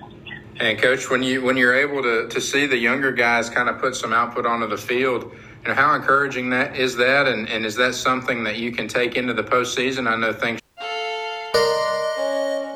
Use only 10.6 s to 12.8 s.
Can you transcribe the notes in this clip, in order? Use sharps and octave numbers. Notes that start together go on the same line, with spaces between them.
A4 F5
D4 A#4 D#5 C6
C#4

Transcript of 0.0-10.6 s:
week. And coach, when you when you're able to to see the younger guys kind of put some output onto the field you know, how encouraging that is that, and, and is that something that you can take into the postseason? I know things